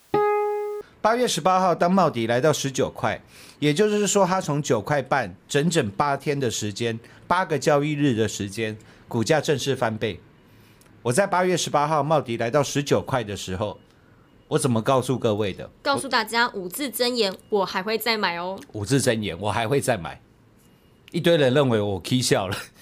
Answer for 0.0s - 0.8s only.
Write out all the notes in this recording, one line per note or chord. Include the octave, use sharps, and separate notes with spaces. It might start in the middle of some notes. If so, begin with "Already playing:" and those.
G#4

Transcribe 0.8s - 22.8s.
八月十八号，当茂迪来到十九块，也就是说，它从九块半整整八天的时间，八个交易日的时间，股价正式翻倍。我在八月十八号茂迪来到十九块的时候，我怎么告诉各位的？告诉大家五字真言，我还会再买哦。五字真言，我还会再买。一堆人认为我 K 笑了，